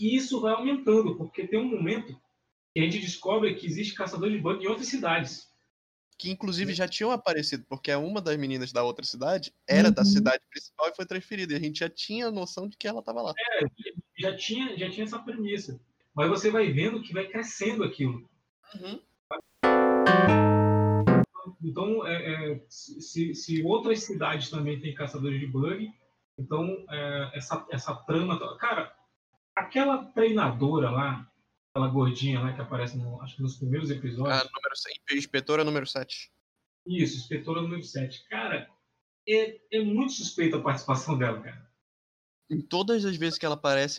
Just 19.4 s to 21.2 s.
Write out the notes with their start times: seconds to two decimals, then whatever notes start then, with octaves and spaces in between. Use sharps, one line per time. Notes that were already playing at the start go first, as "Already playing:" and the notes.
19.63 C4 F#4 A4 B4 D5 F5
20.06 F3 G3 F#4 C5 D5 G6
20.27 G#2 D#4 A4 A5
21.07 C3 F3 F#3 G#3 B3